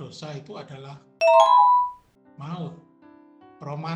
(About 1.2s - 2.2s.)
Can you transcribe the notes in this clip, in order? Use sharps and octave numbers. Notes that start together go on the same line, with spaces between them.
E5
A#5
C6
G#5
B5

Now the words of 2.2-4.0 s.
maut. Roma